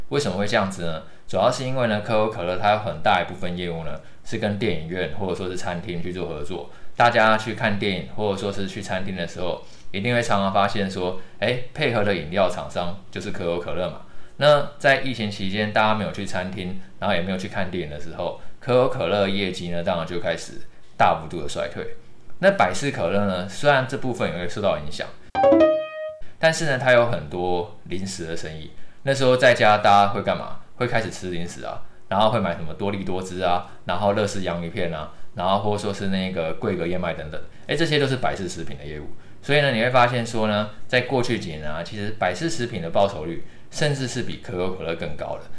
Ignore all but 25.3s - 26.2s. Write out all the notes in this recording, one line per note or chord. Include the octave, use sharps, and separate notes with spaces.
G5
C#5
E4
D#5